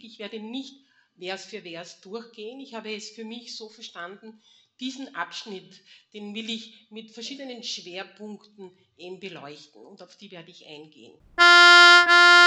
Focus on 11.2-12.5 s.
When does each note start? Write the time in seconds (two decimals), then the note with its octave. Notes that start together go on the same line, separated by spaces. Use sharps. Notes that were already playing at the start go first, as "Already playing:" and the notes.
11.39 F4
12.08 F4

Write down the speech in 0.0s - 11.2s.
Ich werde nicht Vers für Vers durchgehen. Ich habe es für mich so verstanden, diesen Abschnitt, den will ich mit verschiedenen Schwerpunkten eben beleuchten und auf die werde ich eingehen.